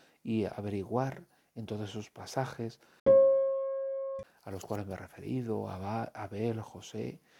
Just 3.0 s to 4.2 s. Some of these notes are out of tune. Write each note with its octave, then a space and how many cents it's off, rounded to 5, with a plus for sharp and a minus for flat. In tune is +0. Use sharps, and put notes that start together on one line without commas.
C#5 -45